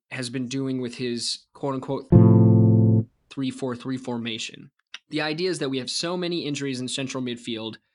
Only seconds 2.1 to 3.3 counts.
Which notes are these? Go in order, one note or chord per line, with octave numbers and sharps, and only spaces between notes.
A2 C3 F3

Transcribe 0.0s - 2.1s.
has been doing with his quote unquote